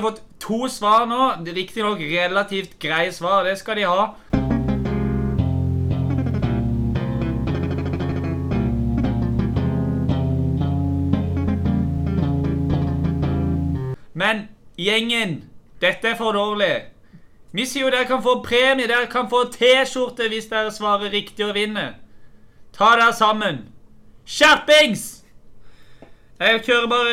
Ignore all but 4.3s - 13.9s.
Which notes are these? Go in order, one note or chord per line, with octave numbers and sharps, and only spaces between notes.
C2 C3 G#3 C4
A#3 C#4
G#3 C4
C2 C3 F3 G#3
F2 C3
F2 C3
C#4
C4
A#3
G#3
C2 A#2 E3 G3
C2 A#2 F3
E3
F2 C#3 E3
F3
E3
F3
E3
F3
E3
F2 C#3 F3
E3
F3
E3
C2 A#2 E3 G3
C#4
C2 A#2 G#3 C4
F3
E3 G3
E2 C3 F3 G#3
E2 C3
F2 C#3
F2 C#3 G#3 C4
C#4
G#3 C4
E2 C#3 G3 A#3
G3
E2 C#3 F3
E3 G3
E2 C#3 E3
E3
F3
E3 G3
E2 C#3 E3 G3
C3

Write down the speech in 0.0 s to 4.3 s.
fått to svar nå. Riktignok relativt greie svar, det skal de ha.